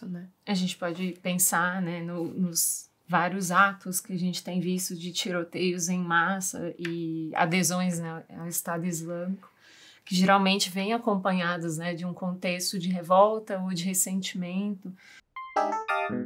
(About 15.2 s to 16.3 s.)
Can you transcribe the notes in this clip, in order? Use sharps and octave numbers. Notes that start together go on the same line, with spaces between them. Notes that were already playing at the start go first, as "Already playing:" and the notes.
C6
G#3 D4 D#4 G4 G#4 E5
A4
G4 D#5 F5 A5 D6 D#6
G#2 B2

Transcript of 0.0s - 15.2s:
né? A gente pode pensar, né, no, nos vários atos que a gente tem visto de tiroteios em massa e adesões né, ao Estado Islâmico, que geralmente vêm acompanhados, né, de um contexto de revolta ou de ressentimento,